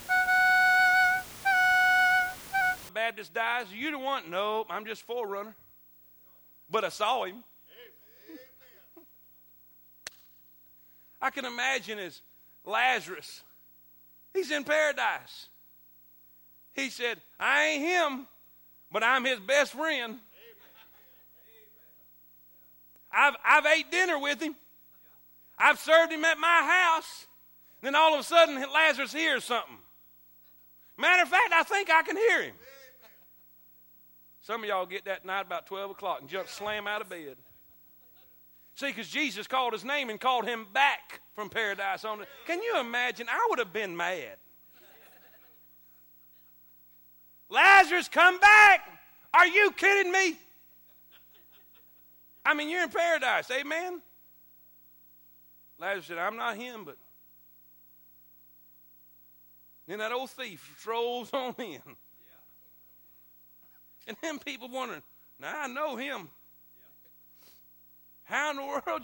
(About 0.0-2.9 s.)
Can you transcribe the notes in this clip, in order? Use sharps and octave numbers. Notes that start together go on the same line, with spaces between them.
F#5
F#5
G5
F#5
G5
F#5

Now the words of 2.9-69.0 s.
Baptist dies. Are you the one? Nope. I'm just forerunner. But I saw him. I can imagine as Lazarus, he's in paradise. He said, I ain't him, but I'm his best friend. I've, I've ate dinner with him. I've served him at my house. Then all of a sudden, Lazarus hears something. Matter of fact, I think I can hear him. Some of y'all get that night about 12 o'clock and jump slam out of bed. See, because Jesus called his name and called him back from paradise on it. Can you imagine? I would have been mad. Lazarus, come back. Are you kidding me? I mean, you're in paradise. Amen? Lazarus said, I'm not him, but. Then that old thief strolls on in. And then people wondering, now I know him. How in the world